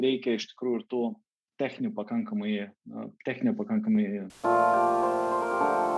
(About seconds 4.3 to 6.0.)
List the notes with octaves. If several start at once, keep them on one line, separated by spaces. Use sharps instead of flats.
A#2 F3 A3 F4
G4
C5
C5
A#4
G4
D3 F3 A3 A4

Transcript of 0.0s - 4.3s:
reikia iš tikrųjų ir tų techninių pakankamai, techninio pakankamai